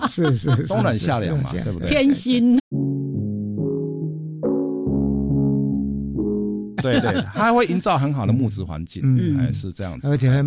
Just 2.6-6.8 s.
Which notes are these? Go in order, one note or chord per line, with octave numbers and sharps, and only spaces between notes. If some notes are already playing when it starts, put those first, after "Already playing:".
C#3 F#3 A3 C#4
G#2
D#3 F#3 C#4 G#4
D#3
A3 C#4 F#4 B4
C#2
C#3 G#3
C#2
B2 G#3 D#4 G#4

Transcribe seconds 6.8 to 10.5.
对对， 它会营造很好的木质环境，嗯，还是这样子，而且